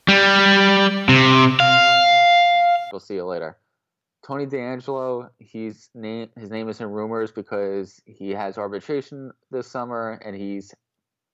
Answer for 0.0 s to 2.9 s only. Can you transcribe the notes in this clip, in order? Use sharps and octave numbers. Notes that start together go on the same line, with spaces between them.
G3
C3
F5